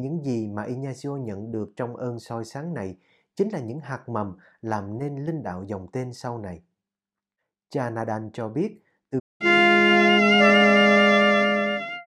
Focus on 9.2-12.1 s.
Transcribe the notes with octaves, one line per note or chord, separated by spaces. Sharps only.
G#3 F4 F5
D5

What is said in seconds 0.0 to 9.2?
những gì mà Ignacio nhận được trong ơn soi sáng này chính là những hạt mầm làm nên linh đạo dòng tên sau này. Cha Nadan cho biết, từ